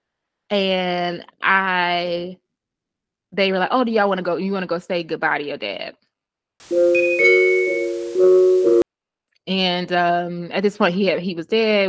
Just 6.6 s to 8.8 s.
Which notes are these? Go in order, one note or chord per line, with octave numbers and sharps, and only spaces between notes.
F4 C5
D#7
F#4 A#4 C#5 C#7
F4 A#4 C#5
F#4 A#4 C#5
F4 A#4 C#5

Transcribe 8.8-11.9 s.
And um, at this point, he had, he was dead.